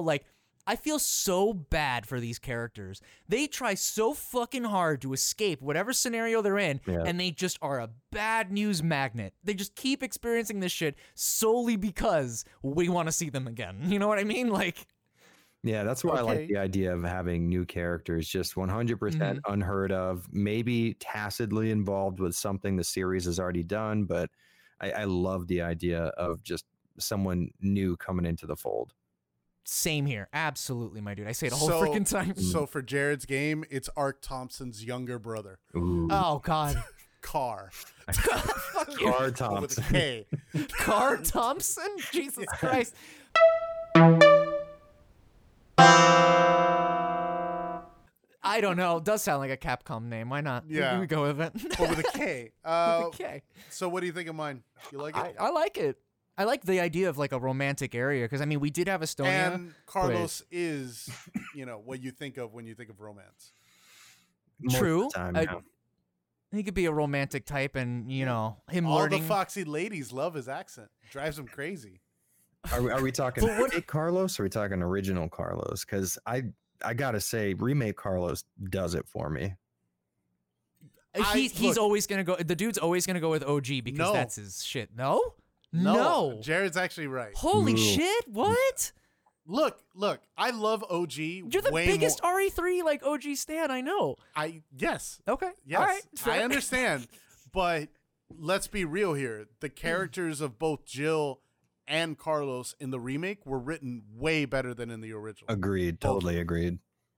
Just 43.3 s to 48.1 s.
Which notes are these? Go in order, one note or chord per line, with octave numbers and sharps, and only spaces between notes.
E5
E3
D5
E3 F3 C4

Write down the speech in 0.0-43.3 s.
Like I feel so bad for these characters. They try so fucking hard to escape whatever scenario they're in, Yeah. and they just are a bad news magnet. They just keep experiencing this shit solely because we want to see them again. You know what I mean? Like. Yeah, that's why I like the idea of having new characters, just 100% Mm-hmm. unheard of, maybe tacitly involved with something the series has already done. But I, I love the idea of just someone new coming into the fold. Same here. Absolutely, my dude. I say it the whole So- freaking time. So for Jared's game, it's Ark Thompson's younger brother, Ooh, Oh God. Carr, Car with a Thompson. K. Car Thompson? Jesus Christ.